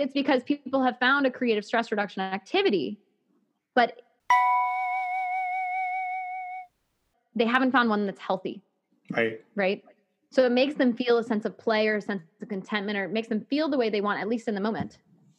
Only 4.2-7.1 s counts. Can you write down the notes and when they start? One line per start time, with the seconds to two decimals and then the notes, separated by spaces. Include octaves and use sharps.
4.30 F#5 B5